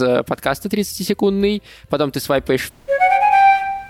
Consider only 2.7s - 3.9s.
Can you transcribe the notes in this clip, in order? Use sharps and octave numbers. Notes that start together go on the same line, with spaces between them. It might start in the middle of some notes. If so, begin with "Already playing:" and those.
C#5
F#5
G5
G#5
G5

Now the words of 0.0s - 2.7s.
э, подкаста 30-секундный, потом ты свайпаешь